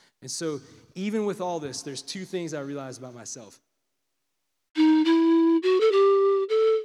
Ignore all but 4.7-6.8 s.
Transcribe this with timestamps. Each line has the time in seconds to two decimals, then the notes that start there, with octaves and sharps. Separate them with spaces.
4.76 D#4
5.05 E4
5.63 F#4
5.80 A4
5.92 G4
6.49 A4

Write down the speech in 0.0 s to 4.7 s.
And so, even with all this, there's two things I realized about myself.